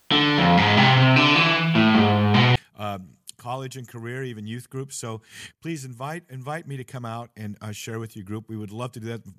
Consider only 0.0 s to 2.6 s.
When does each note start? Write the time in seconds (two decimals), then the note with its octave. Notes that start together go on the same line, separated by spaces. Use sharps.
0.12 D3
0.38 F2
0.57 G#2
0.77 C3
0.97 C3
1.16 D3
1.36 E3
1.75 A2
1.95 G#2
2.34 B2